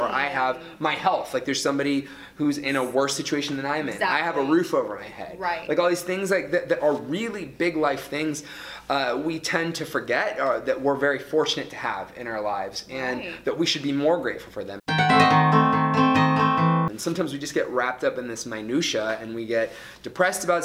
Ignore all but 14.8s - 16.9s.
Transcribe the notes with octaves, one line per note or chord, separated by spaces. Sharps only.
D#3 G5
F#5
A3 C4 E5
D#5
D#3
A3 C4
D#3
A3 C4
D#3 D#5
A3 C4
E3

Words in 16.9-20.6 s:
And sometimes we just get wrapped up in this minutia, and we get depressed about